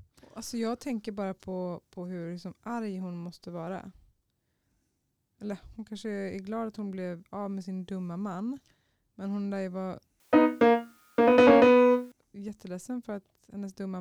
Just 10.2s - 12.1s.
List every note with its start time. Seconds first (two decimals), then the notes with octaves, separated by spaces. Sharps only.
10.33 B3 D#4
10.61 A#3
11.18 A#3
11.27 B3
11.38 B3
11.47 A#3 C#4
11.62 B3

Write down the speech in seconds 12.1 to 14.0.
jätteledsen för att hennes dumma